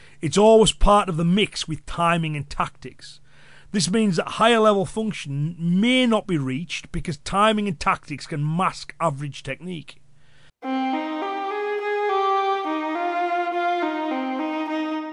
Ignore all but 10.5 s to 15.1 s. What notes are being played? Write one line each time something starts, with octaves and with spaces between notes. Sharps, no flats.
C4
D#4
G4
G#4
G#4
G4
D#4
F4
F4
D#4
C4
D#4
D#4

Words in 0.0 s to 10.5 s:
It's always part of the mix with timing and tactics. This means that higher level function may not be reached because timing and tactics can mask average technique.